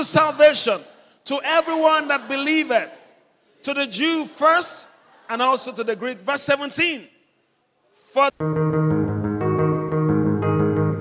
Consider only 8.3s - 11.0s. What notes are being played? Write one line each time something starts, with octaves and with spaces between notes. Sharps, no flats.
D#3
D#3
D#3
G#2
G#2
G#2
D#3 F#4
D#3
D#3
D#3
G#2
G#2
D#3 G#4
G#2
D#3